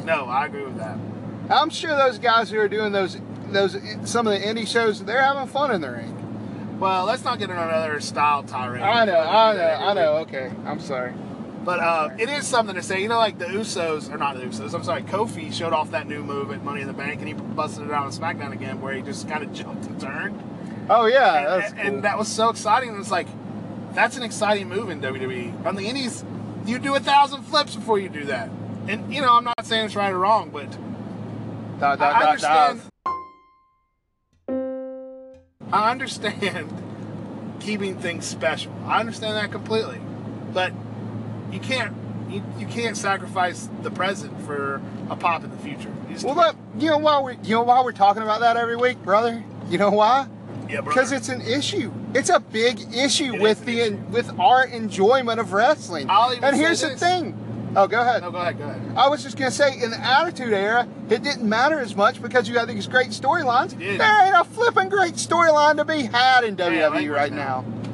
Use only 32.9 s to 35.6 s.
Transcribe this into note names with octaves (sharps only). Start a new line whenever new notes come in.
C6
C4